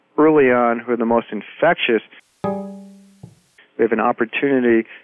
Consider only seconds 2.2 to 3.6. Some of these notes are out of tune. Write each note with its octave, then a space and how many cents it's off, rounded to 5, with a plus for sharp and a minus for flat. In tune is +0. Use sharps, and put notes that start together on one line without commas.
G3 +0 G#4 +0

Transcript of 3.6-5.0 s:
We have an opportunity